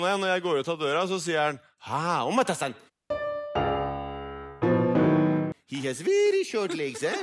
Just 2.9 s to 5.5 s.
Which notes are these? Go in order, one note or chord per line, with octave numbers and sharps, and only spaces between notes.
D5
C#2 G#4 D5 F7
B2 F3
A2 D#3 F#3 G#3 B3